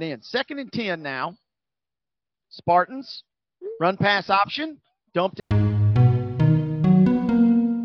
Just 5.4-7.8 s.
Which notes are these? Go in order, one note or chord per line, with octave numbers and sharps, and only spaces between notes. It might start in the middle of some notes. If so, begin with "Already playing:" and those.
G#2
B2
D#3
F#3
B3
A#3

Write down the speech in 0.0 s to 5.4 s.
in. Second and 10 now. Spartans, run pass option, dumped